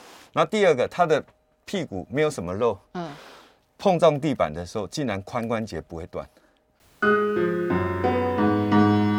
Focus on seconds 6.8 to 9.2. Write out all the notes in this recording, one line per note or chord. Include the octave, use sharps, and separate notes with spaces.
G#3 D#6 F#6
F3
F#2
B3
G#2
G#2